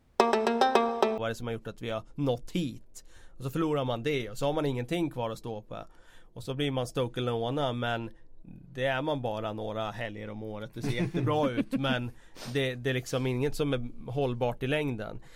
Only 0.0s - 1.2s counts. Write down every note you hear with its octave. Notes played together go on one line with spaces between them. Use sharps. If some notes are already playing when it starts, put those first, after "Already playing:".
A#3
A3
A#3
C4
A#3
A3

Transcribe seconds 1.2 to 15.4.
Vad är det som har gjort att vi har nått hit? Och så förlorar man det och så har man ingenting kvar att stå på. Och så blir man Stoke Lona men det är man bara några helger om året. Det ser jättebra ut men det, det är liksom inget som är hållbart i längden.